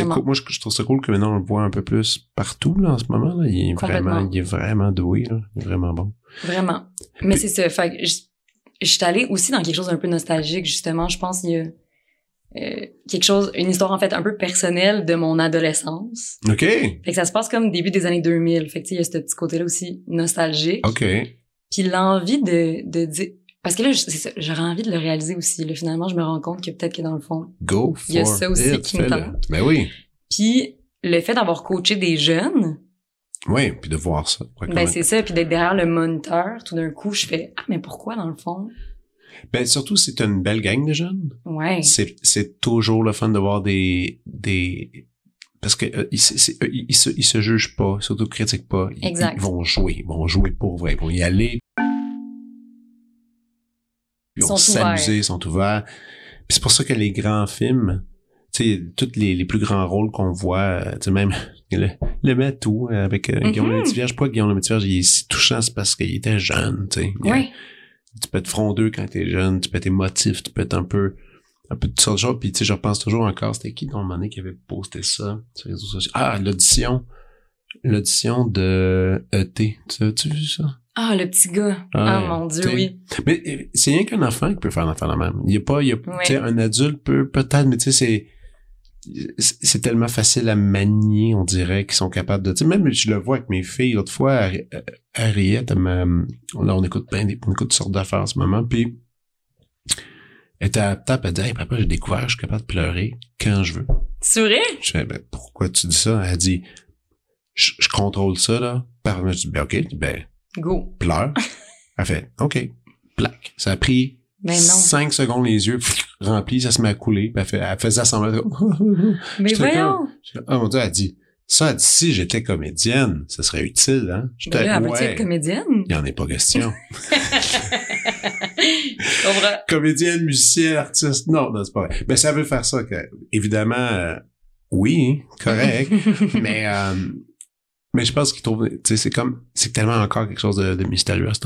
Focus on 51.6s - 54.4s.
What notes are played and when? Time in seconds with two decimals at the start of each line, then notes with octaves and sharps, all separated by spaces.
51.78 A#3 C#4